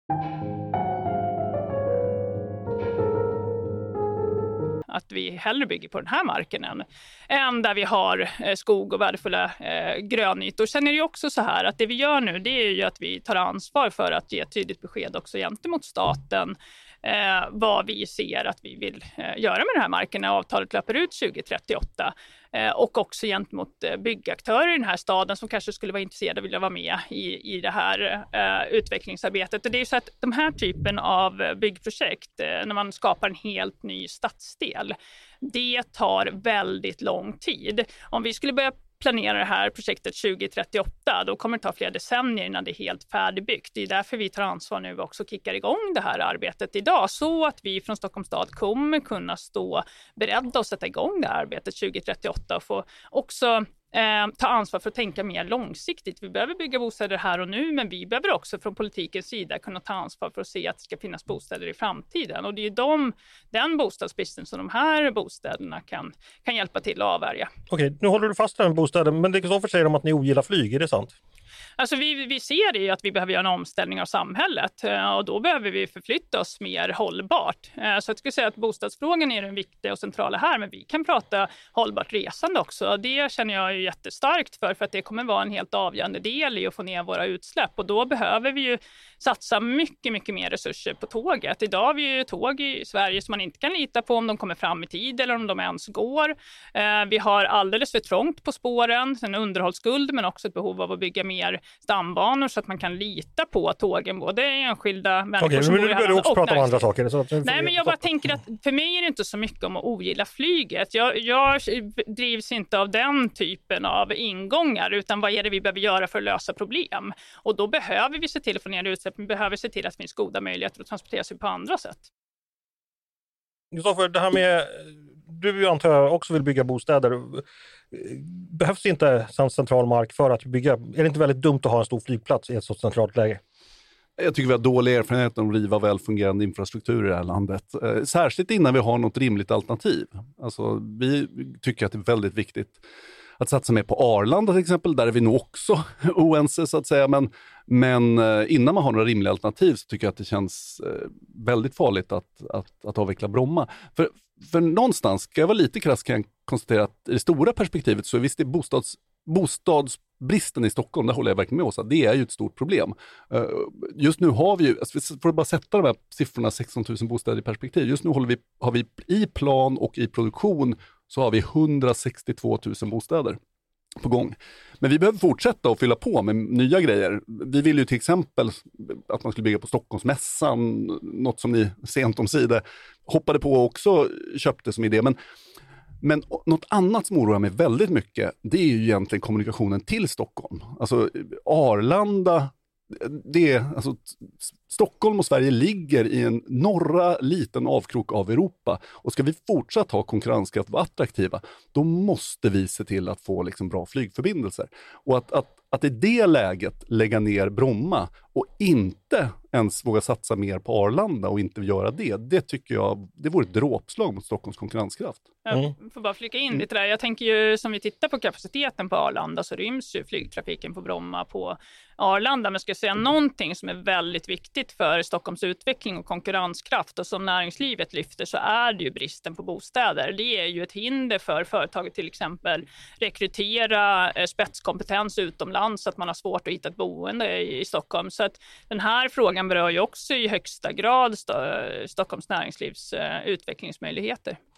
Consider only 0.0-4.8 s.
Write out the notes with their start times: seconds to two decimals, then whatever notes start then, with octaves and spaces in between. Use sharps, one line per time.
0.09 D#3 G5
0.41 G#2
0.74 F#3 F#5
1.05 G#2 F5
1.38 G#2 E5
1.54 D5
1.70 G#2 C#5
1.87 B4
2.02 G#2
2.35 G#2
2.66 G#2 A#4
2.82 A#4
2.98 G#2 A4
3.15 A#4
3.30 G#2 A#4
3.64 G#2
3.95 G#2 G#4
4.17 A4
4.27 G#2
4.38 A4
4.59 D#3 A#4